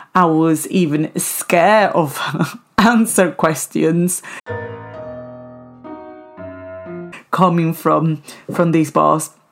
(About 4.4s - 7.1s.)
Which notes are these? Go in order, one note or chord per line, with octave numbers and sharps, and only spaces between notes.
A1 A#4 B4 A6
E1 D#5
D#4 F#4
F#2
F3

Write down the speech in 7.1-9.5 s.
coming from from this boss.